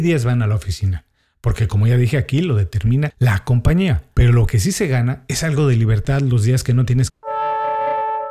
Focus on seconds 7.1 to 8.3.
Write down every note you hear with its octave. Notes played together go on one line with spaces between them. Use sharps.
A4 C#5 D5